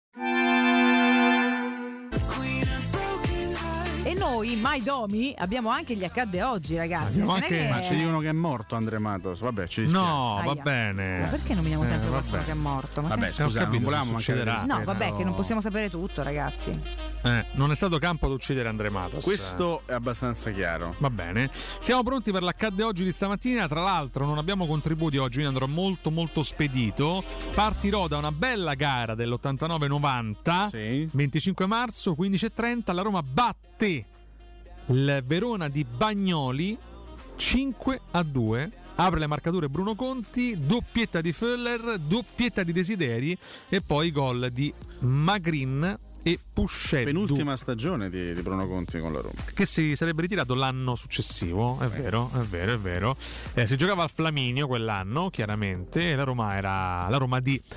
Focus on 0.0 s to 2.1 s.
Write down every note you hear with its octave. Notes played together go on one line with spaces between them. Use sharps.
B3 F4 G5 A5